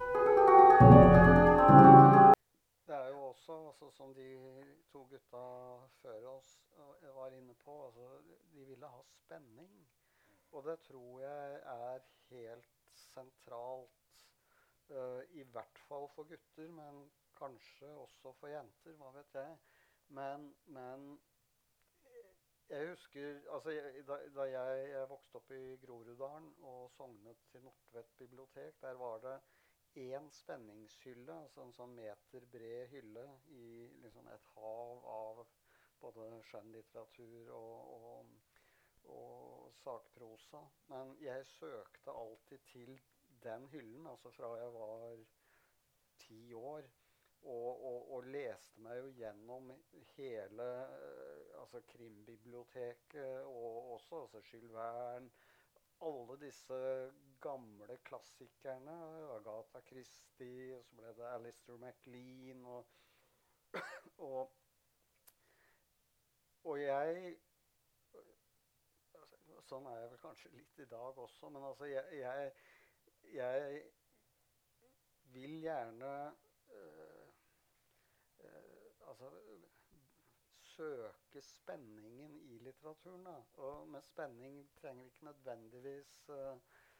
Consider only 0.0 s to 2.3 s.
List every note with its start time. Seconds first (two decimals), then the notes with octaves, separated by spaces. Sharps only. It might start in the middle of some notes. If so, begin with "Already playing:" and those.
Already playing: B4
0.15 G#4
0.26 A4
0.37 G4
0.47 F#4
0.59 F#4
0.70 G#4
0.80 F1 F2 C3 C#5
0.91 D5
1.03 D5
1.14 G#4
1.24 D4
1.36 D4
1.47 D4
1.58 C4
1.68 C#3 E3 G3 C4
1.78 G4
1.84 F#4
1.99 G4
2.13 G#4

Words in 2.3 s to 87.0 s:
Det er jo også, altså, som de to gutta før oss uh, var inne på, altså, de ville ha spenning. Og det tror jeg er helt sentralt, uh, i hvert fall for gutter, men kanskje også for jenter, hva vet jeg. Men, men jeg husker altså, jeg, da, da jeg, jeg, vokste opp i Groruddalen og sognet til Nordtvedt bibliotek, der var det én spenningshylle, altså en sånn meter bred hylle i liksom et hav av både skjønnlitteratur og, og, og sakprosa. Men jeg søkte alltid til den hyllen, altså fra jeg var ti år. Og, og, og, leste meg jo gjennom hele altså krimbiblioteket og også altså Jules Verne. Alle disse gamle klassikerne. Agatha Christie, og så ble det Alistair MacLean og, og, og jeg Sånn er jeg vel kanskje litt i dag også, men altså jeg, jeg, jeg vil gjerne øh, øh, altså søke spenningen i litteraturen. Da. Og med spenning trenger vi ikke nødvendigvis uh,